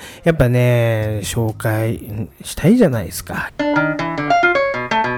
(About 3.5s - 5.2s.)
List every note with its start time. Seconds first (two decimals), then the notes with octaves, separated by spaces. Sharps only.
3.59 D4
3.76 D#3
3.99 E3
4.18 D3
4.30 F5
4.43 F4
4.55 C#5
4.74 B2
4.91 A3
5.04 B2